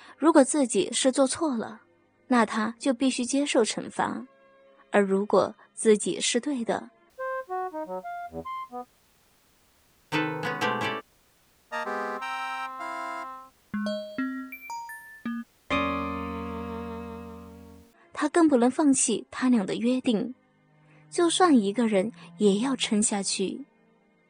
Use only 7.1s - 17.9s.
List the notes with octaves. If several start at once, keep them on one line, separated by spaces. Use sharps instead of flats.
C5
F#4
D#4
F#3
F5
E2
C6
B3
C3 D#3 D#4 A4 B4
G#3 B3 C#4
B2 G#3 A3 C4 G4
C#4 E4 G4 A4 D5
A#3 D#5 A5 A#5
G#3 B3 C4 G4
G5 A#5 E6
E4 F5
G#3
D#5
C4
D7
A#5
A6
A#3
E2 F#3 A#3 C#4 D5 C6 D6 D#6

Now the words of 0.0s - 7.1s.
如果自己是做错了，那她就必须接受惩罚；而如果自己是对的，